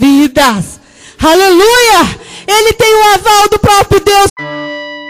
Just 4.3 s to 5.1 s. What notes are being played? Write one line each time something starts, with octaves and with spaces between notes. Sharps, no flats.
D3 B5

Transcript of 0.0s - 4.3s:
vidas. Aleluia! Ele tem o aval do próprio Deus